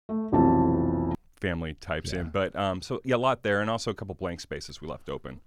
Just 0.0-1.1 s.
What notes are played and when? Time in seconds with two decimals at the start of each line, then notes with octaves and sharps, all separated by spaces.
0.09 A3
0.32 F1 B1 F2 E3 A5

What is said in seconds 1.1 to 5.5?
family types in. But um, so yeah, a lot there, and also a couple blank spaces we left open.